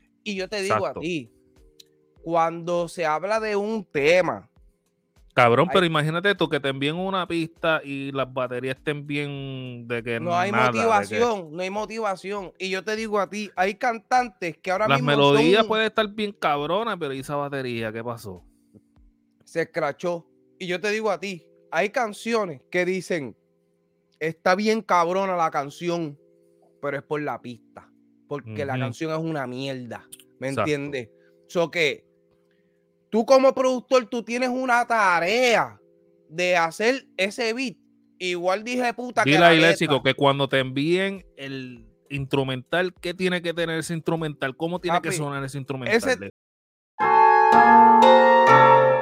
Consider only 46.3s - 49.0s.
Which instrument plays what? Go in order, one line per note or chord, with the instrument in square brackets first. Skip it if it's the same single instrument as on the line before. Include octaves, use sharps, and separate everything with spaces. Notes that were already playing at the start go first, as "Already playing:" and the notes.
[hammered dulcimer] F#4 A4 C5 [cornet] G#5
[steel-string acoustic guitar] G2 [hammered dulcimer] A#3 G#4 A4
[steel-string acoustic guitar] F#4 C5 F#5 [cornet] A#5
[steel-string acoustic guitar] C3 C4 [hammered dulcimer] C#4 A4 D5